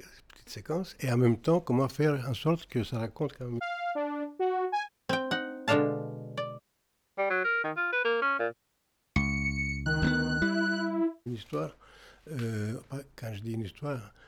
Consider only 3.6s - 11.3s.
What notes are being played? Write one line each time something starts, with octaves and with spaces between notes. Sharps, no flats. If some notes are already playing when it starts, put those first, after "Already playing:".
F5
D4
F#4
G#5
C4 G5
D#4 F#5
B2 D3 G#3 D4 F5 A5
D5
G3
F#3
A#4
D#3
F4
B4
A#3
C#4
A#2
C#2 C#7
D#3 F#6
D2 A#3 B3
G3 E4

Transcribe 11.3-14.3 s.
une histoire, euh, quand je dis une histoire,